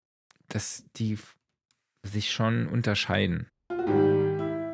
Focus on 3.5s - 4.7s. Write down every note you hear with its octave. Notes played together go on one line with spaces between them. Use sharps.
F4
F#4
G#2 D#3 G3 G4
E4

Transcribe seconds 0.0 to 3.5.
dass die sich schon unterscheiden.